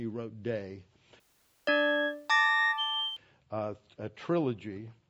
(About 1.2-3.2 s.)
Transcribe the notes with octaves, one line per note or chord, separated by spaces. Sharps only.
D4 D5 G#6
A5 D6 A6 A#6
G7